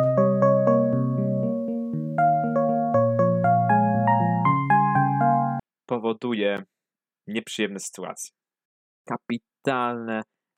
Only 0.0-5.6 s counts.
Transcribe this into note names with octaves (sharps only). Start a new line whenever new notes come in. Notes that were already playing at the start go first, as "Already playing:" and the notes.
Already playing: C3 D#5
G3 C#5
C3 C#5
A#3 C#5
C3
G3
A#3
A#3
D#3
D#3 F5
A#3
C#5
A#3
A#2 C#5
F3 C#5
A#2 F5
G#3 G#5
A#2
A#5
F3
C#3 C6
G3 G#5
C#3 G5
A#3 F5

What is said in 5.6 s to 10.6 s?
powoduje nieprzyjemne sytuacje. Kapitalne